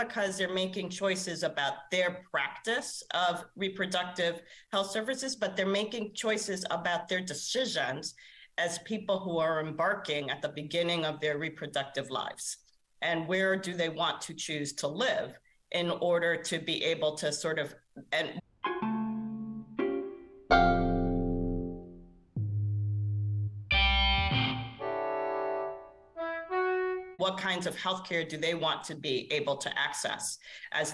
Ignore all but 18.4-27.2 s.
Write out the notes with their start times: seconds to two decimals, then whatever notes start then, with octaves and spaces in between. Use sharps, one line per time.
18.64 F4 F#4 G#5 C6
18.82 C#2 A3 A5
19.79 C#4 F4 G4 D5
20.51 D1 F2 G4 F5 F#5
22.36 G#2
23.72 B1 D5 G5
24.18 D#2
24.31 D2 A#2 C4
24.80 D3 E4 G4 C#5 F#5 G#5
26.17 E4
26.51 F#4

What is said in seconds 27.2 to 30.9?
what kinds of healthcare do they want to be able to access as